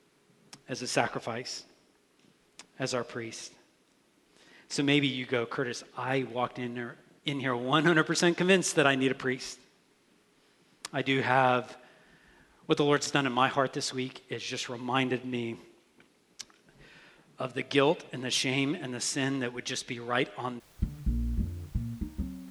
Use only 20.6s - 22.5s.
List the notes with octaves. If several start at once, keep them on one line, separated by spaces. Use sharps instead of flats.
D3
A#1
F2 D3
A#2
D#4
F#3 C4